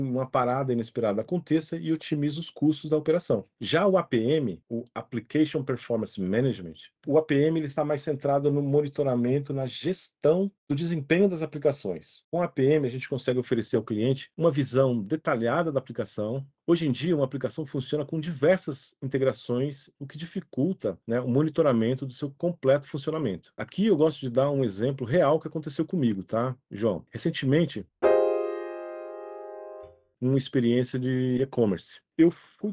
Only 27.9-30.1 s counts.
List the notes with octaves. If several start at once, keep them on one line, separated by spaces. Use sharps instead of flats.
F4 G4 G#4 C5 D#5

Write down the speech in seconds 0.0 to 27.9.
uma parada inesperada aconteça e otimiza os custos da operação. Já o APM, o Application Performance Management, o APM ele está mais centrado no monitoramento, na gestão do desempenho das aplicações. Com o APM, a gente consegue oferecer ao cliente uma visão detalhada da aplicação, Hoje em dia, uma aplicação funciona com diversas integrações, o que dificulta né, o monitoramento do seu completo funcionamento. Aqui eu gosto de dar um exemplo real que aconteceu comigo, tá, João? Recentemente,